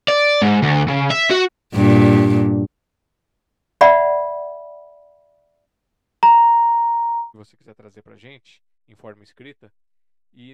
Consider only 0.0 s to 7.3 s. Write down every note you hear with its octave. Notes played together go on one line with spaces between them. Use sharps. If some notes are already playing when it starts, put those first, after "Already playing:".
D5
G#2
D2
C#3
E5
F#4
G2 A#2
D5 E5 F#5 B5
A#5